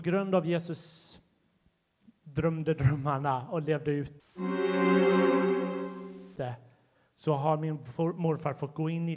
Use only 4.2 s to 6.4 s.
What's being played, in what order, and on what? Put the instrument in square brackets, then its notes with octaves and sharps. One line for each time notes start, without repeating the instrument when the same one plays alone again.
[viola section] F#3 C4 C#4 G4 C5